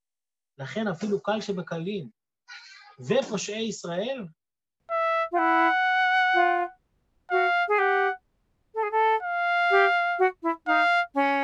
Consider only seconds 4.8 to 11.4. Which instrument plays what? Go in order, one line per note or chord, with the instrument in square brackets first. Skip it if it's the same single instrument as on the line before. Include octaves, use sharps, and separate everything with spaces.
[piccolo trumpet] E5
[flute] F4
[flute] E4 [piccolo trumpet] F#5
[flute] F4
[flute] F#4 [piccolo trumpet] F5
[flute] G#4
[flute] G4 [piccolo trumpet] F#5
[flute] A4
G#4
A4
[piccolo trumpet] F5
[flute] G4
F#4
E4
[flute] D#4 [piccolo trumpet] F5
[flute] C#4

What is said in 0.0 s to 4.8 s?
לכן אפילו קל שבקלים ופושעי ישראל